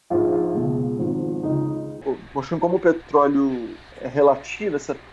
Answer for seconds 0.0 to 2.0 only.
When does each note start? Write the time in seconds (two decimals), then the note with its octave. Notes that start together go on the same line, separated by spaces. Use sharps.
0.10 A#1 G#2 F3 G#3 F4
0.32 F4
0.54 C#2 B2 G#3
0.99 G#1 G#2 F3
1.43 C#2 C#3 G#3 D#4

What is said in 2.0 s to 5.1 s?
mostrando como o petróleo é relativo a essa